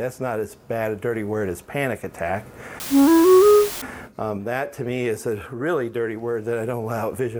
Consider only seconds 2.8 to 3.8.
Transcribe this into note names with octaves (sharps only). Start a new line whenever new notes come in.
C#4
E4
F#4
G#4